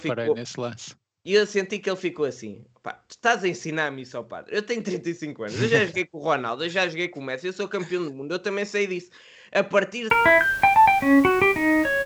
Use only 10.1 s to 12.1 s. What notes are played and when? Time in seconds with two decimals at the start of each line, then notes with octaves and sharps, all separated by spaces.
10.11 A#4
10.26 E4
10.41 G6
10.63 G5
10.76 A5
10.87 G5
11.02 C#4
11.25 F#4
11.42 G4
11.56 D#4
11.85 C#5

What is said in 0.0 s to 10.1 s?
ficou. nesse lance. E eu senti que ele ficou assim: pá, tu estás a ensinar-me isso ao padre. Eu tenho 35 anos, eu já joguei com o Ronaldo, eu já joguei com o Messi, eu sou campeão do mundo, eu também sei disso. A partir